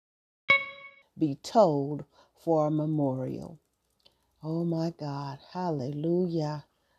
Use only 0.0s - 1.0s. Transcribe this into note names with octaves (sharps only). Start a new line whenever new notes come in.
C#5